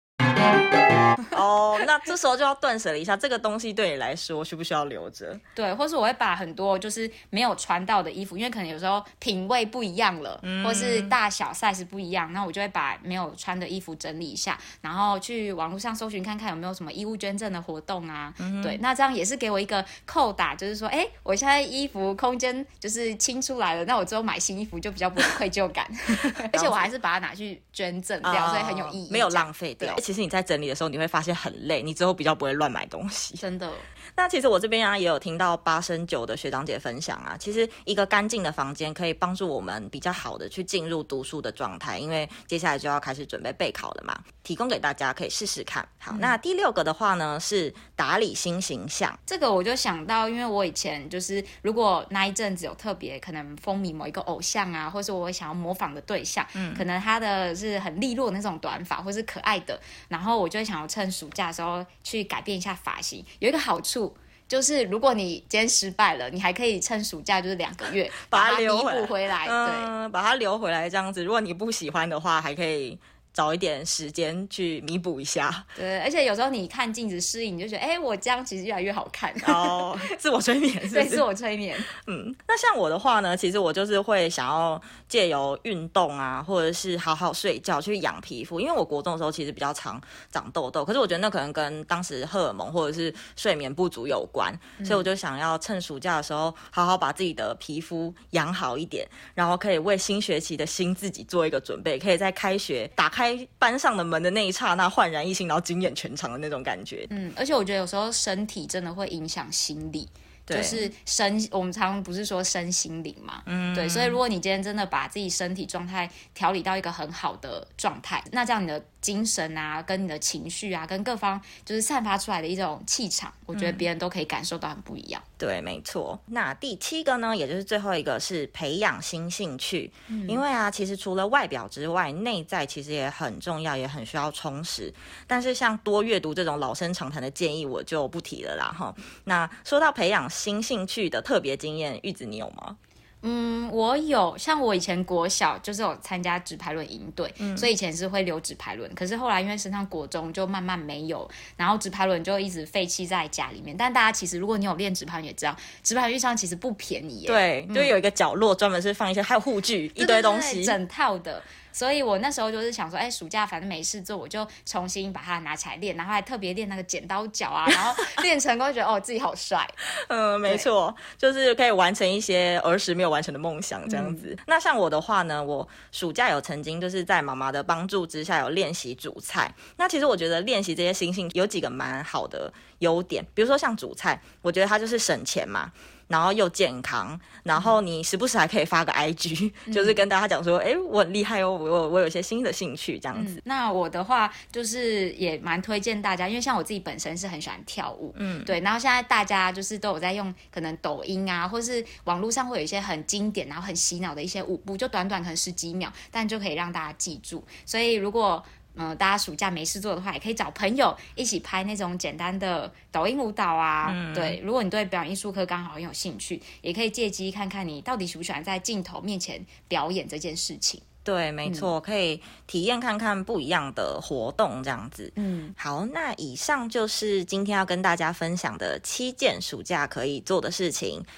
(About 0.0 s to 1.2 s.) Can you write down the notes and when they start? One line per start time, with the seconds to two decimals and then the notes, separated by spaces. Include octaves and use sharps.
0.20 B2
0.36 F#3 G#3 A#3
0.53 G4
0.72 G#4 C#5 E5
0.90 A#2